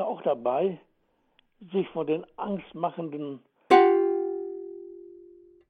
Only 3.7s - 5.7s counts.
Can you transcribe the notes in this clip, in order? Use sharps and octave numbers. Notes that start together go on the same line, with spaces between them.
F4 G4 F#5